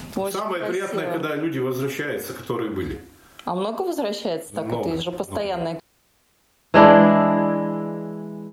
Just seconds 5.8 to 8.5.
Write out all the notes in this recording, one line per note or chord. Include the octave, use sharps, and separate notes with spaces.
E3 G#3 D4 E4